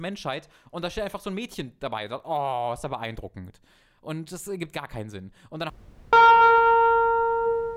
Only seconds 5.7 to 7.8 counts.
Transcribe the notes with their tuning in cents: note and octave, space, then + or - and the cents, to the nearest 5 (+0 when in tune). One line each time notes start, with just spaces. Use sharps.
A#4 -20